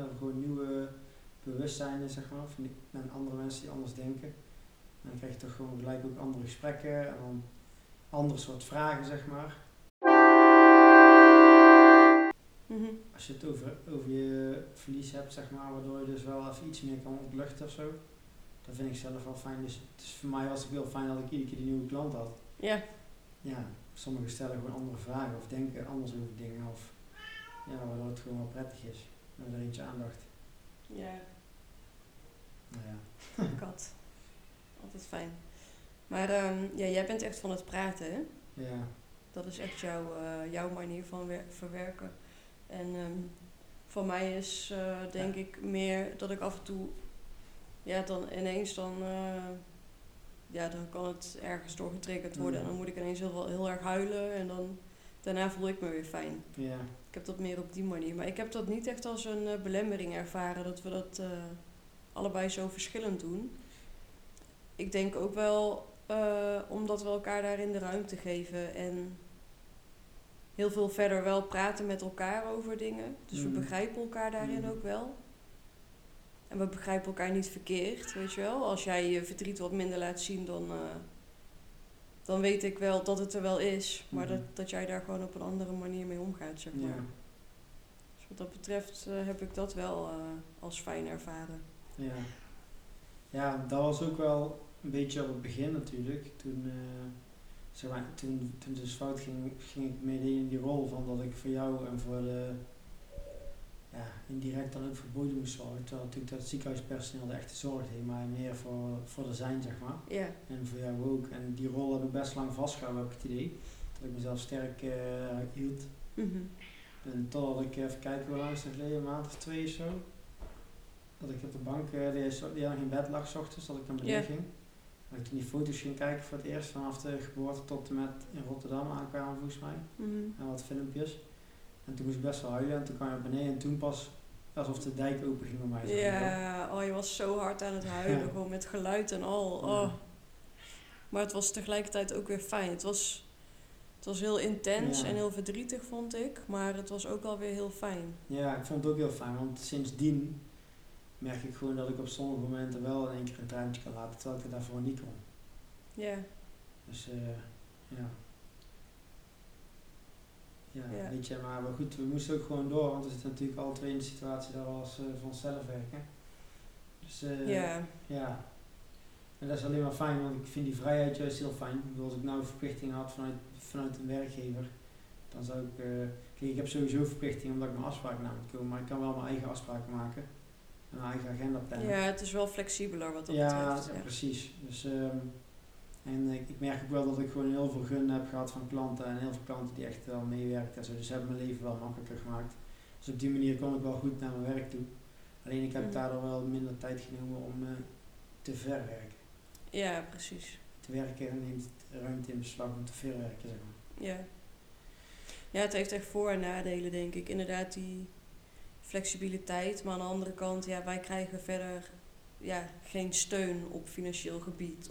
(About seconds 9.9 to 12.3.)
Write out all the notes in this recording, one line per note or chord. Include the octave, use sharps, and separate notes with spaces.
D4 E4 F#4 G4 C5 G5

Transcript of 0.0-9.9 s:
Dat er gewoon nieuwe bewustzijnen, zeg maar. Vind ik, en andere mensen die anders denken. En dan krijg je toch gewoon gelijk ook andere gesprekken en dan ander soort vragen, zeg maar.